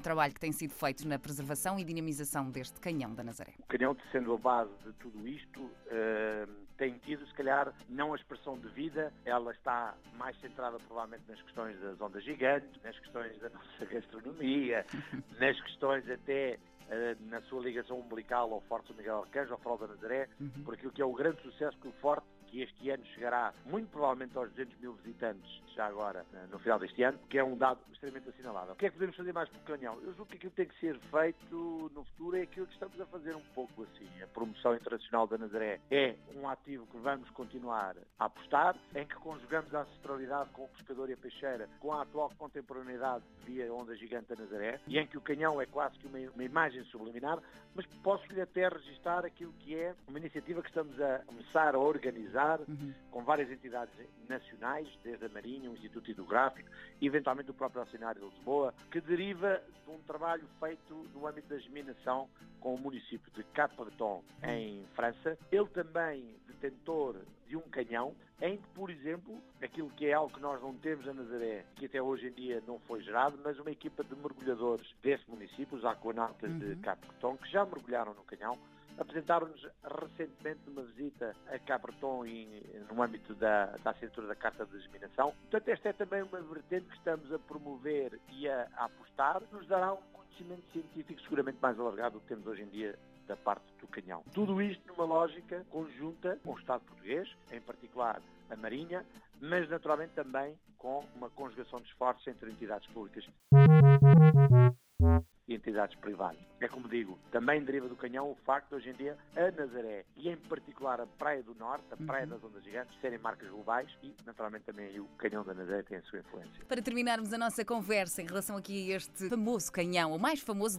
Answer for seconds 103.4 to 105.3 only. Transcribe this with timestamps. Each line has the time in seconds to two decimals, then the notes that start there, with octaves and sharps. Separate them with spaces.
103.52 C#3
103.66 D#3
103.80 C#3
104.02 C#3
104.13 E3
104.18 D#3
104.34 C#3
104.50 B2
105.00 E2